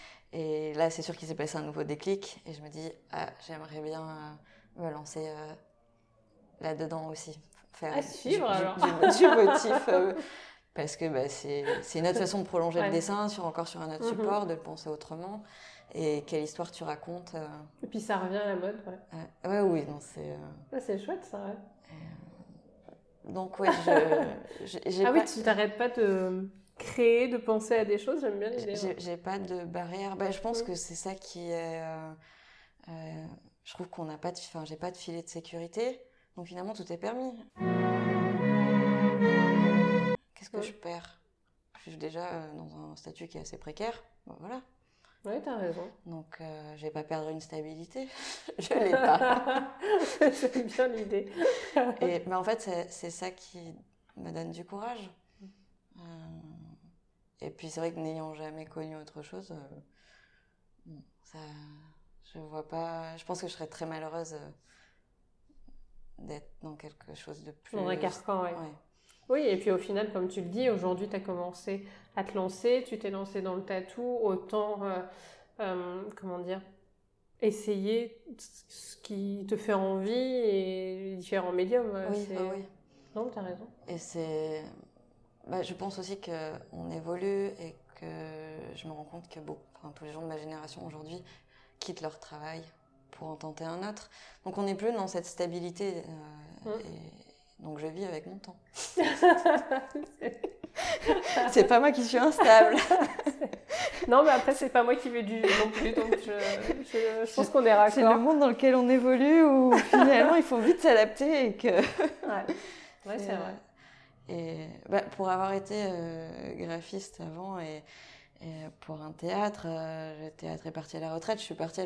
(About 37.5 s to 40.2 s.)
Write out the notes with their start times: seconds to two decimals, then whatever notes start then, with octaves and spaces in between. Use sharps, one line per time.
37.60 A#2 F3 G#3 F#4
38.40 C#3 G#3 B4
39.19 C#3 F3 G#3 A#4
39.59 B4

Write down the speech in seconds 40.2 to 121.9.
Qu'est-ce que mm. je perds? Je suis déjà euh, dans un statut qui est assez précaire. Bon, voilà. Oui, t'as raison. Donc, je vais pas perdre une stabilité. je l'ai pas. c'est bien l'idée. mais en fait, c'est ça qui me donne du courage. Euh, et puis c'est vrai que n'ayant jamais connu autre chose, euh, ça, je vois pas. Je pense que je serais très malheureuse euh, d'être dans quelque chose de plus. Dans un carcan, oui. Oui, et puis au final, comme tu le dis, aujourd'hui, tu as commencé à te lancer, tu t'es lancé dans le tatou, autant, comment dire, essayer ce qui te fait envie et différents médiums. Oui, ah oui. Non, tu as raison. Et c'est bah, je pense aussi qu'on évolue et que je me rends compte que enfin, tous les gens de ma génération aujourd'hui quittent leur travail pour en tenter un autre. Donc on n'est plus dans cette stabilité. Euh, mmh. et donc je vis avec mon temps. c'est pas moi qui suis instable. non, mais après, c'est pas moi qui vais du non plus, donc je, je, pense qu'on est raccord. C'est le monde dans lequel on évolue où finalement il faut vite s'adapter et que. ouais, ouais c'est vrai. Et bah, pour avoir été euh, graphiste avant et, pour un théâtre, euh, le théâtre est parti à la retraite, je suis partie à